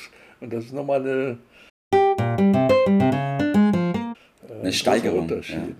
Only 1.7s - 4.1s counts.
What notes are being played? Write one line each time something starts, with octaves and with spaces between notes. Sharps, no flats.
G4
A#2
G3
C3
C5
G3
C3
C#3
D4
G#3
F3
A#3